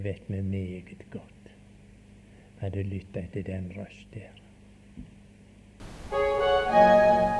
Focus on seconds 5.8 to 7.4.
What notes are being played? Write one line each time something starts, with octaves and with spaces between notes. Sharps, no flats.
G#4 C#5
C#5 F#5
A#2 F#3 D#5 G#5